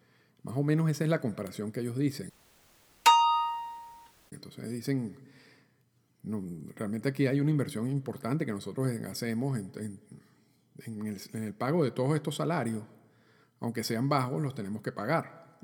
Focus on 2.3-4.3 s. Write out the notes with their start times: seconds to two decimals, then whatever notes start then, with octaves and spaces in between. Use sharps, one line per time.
3.06 A#5 D#6